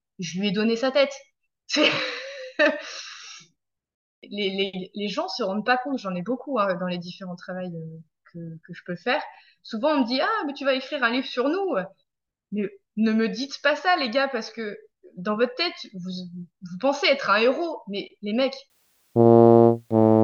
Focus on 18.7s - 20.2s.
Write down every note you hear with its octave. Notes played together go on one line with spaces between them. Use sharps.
A#2
A2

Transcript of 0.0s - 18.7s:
Je lui ai donné sa tête. Les, les, les gens se rendent pas compte, j'en ai beaucoup hein, dans les différents travails euh, que, que je peux faire. Souvent on me dit, ah, mais tu vas écrire un livre sur nous. Mais ne me dites pas ça, les gars, parce que dans votre tête, vous, vous pensez être un héros, mais les mecs,